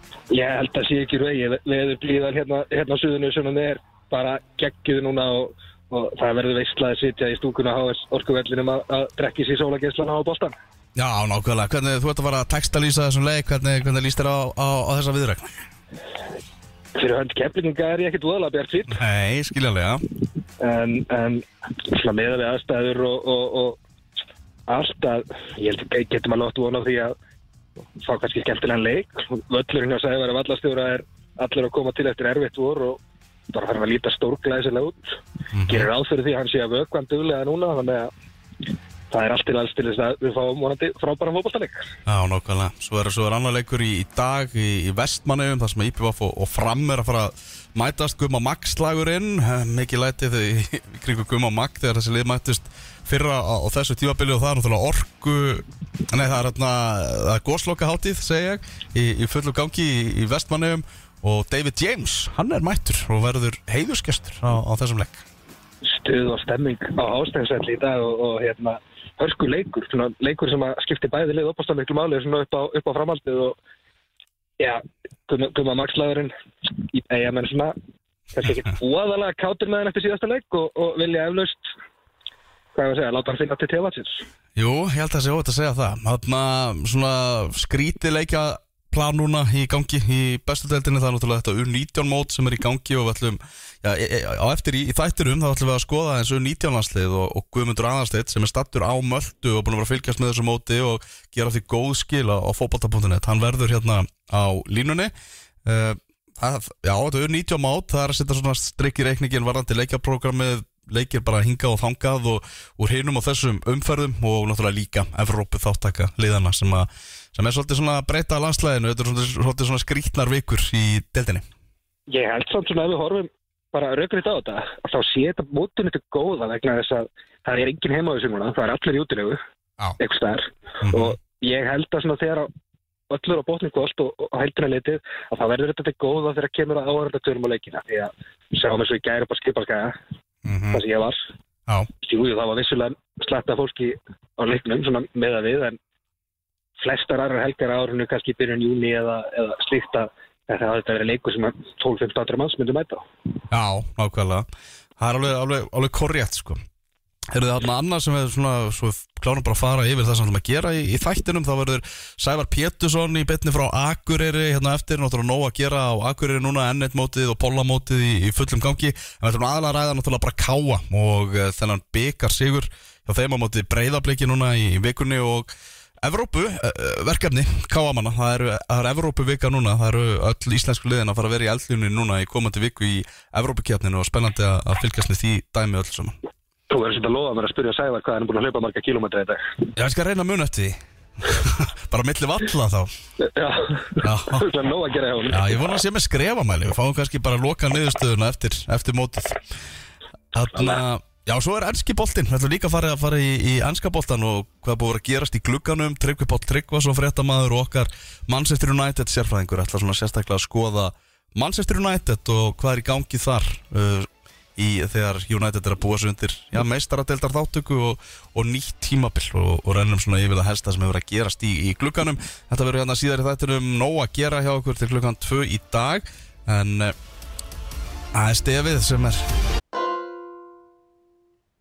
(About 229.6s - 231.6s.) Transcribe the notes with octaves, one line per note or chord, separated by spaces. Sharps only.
F4 B4 C5